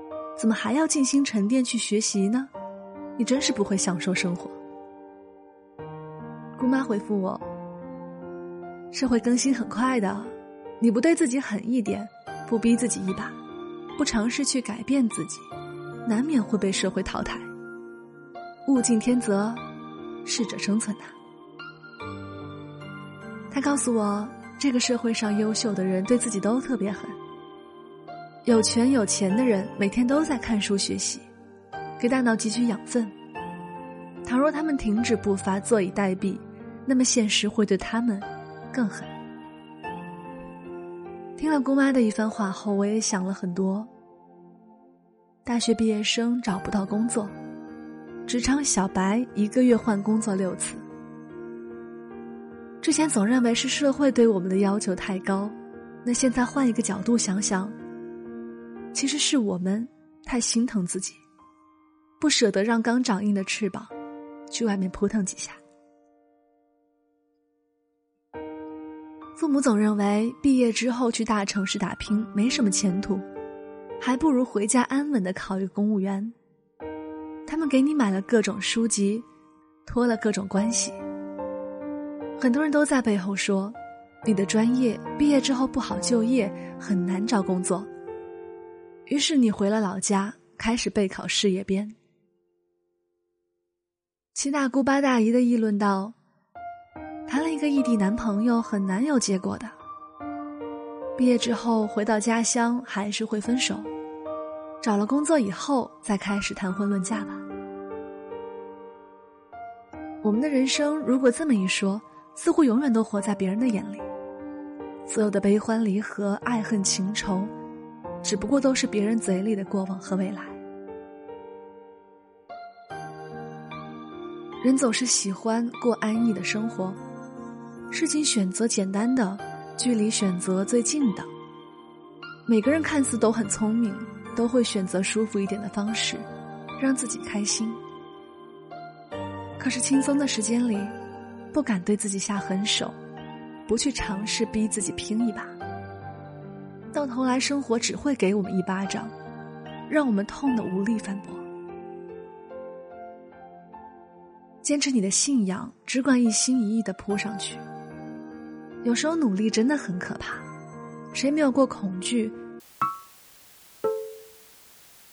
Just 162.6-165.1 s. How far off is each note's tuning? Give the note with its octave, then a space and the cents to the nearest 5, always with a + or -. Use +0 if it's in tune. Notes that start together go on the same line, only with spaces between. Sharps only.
C#6 +15 E6 +0
A4 +0 C5 +25